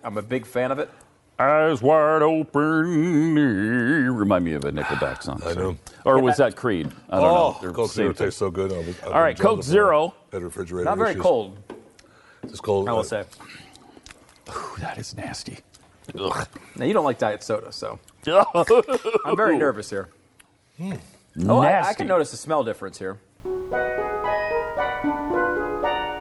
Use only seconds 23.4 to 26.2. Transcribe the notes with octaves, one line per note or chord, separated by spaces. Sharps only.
F#4
B4 D#5 F#5
G#4
D#5 G#5 B5
A#4
D5 F#5 B5
D4
F4 B4
G#4
D5 F#5 A#5